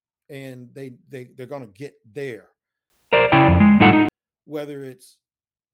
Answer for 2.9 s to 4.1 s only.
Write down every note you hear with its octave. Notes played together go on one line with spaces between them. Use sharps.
A#4 C5 D5
C#3 E4 D5 G5
F2
G#3
A2 G3 D#4 F4 A4 F#5
D#4